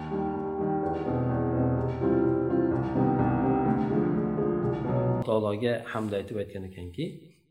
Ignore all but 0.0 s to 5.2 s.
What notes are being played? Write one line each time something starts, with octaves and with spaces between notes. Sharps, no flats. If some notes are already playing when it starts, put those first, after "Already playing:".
Already playing: D#2
D#3 G3
D#2
D#3 G3
E2
B2 G#3 C4
E2
B2 G#3 C4
C3
E3 G3 C4 F4
C3
E3 G3 C4 F4
C2
C3 D#3 G3 B3
C2
C3 D#3 G3 B3
D2
D3 F3 G#3
D2
D3 F3 G#3
C2
B2 F#3